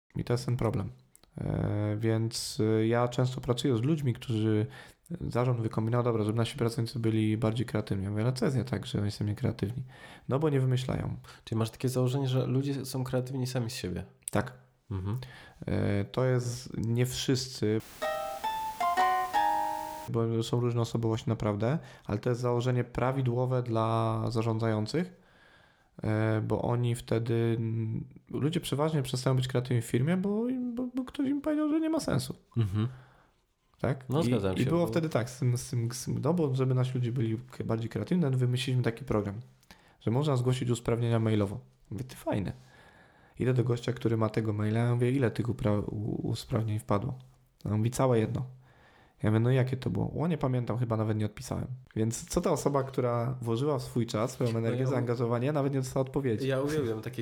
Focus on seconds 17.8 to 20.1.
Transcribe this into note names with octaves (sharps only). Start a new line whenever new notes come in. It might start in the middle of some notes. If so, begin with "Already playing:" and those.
D#5 E5 G5
A5
F5 C6
F#4 D5 B5 C6
D#4 G#5 A5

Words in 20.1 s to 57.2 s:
bo są różne osobowości naprawdę, ale to jest założenie prawidłowe dla zarządzających, e, bo oni wtedy, ludzie przeważnie przestają być kreatywni w firmie, bo, bo, bo ktoś im powiedział, że nie ma sensu. Mhm. Tak? No, zgadzam I, się. I było bo... wtedy tak, z tym, z tym, z tym, no bo żeby nasi ludzie byli bardziej kreatywni, wymyśliliśmy taki program, że można zgłosić usprawnienia mailowo. Mówię, ty fajne. Idę do gościa, który ma tego maila, ja mówię, ile tych usprawnień wpadło? On mówi, całe jedno. Ja mówię, no jakie to było? O, nie pamiętam, chyba nawet nie odpisałem. Więc co ta osoba, która włożyła w swój czas, swoją energię, no ja, zaangażowanie, nawet nie dostała odpowiedzi. Ja uwielbiam takie